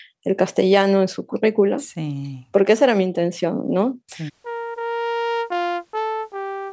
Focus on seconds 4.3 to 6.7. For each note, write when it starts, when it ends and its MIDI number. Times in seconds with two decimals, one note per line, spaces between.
4.45 4.74 70
4.77 5.44 70
5.50 5.78 65
5.93 6.23 69
6.33 6.70 67